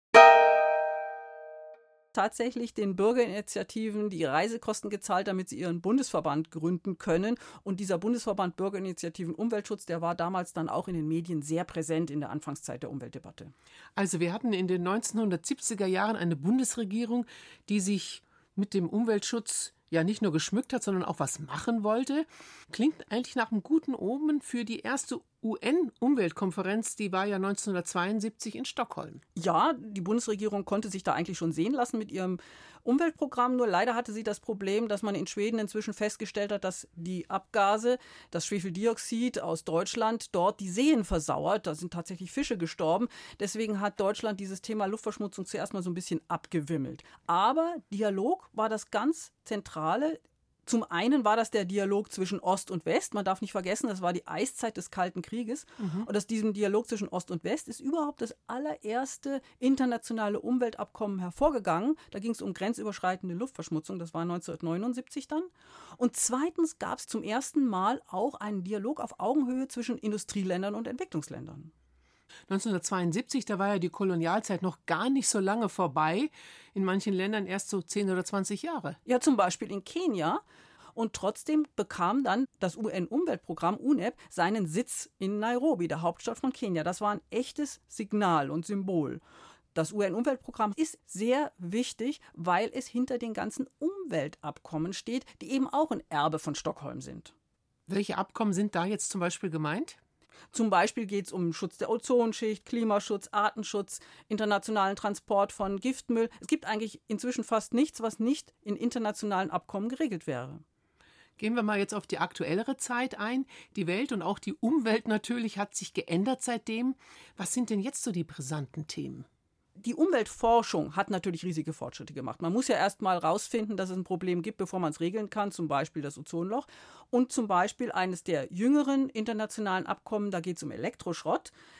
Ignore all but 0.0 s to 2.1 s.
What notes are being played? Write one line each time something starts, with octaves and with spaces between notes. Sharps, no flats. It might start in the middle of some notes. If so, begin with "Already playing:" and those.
A#4 D#5 E5 G5